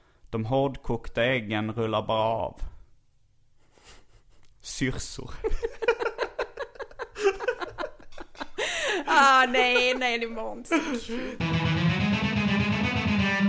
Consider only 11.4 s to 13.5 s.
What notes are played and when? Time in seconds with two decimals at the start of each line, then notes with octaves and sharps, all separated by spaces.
11.41 E3
11.53 E3
11.65 E3
11.77 F3
11.89 F#3
12.00 G#3
12.13 A3
12.24 A3
12.36 G#3
12.48 G3
12.60 G#3
12.72 A3
12.84 B3
12.96 A3
13.08 G#3
13.19 G3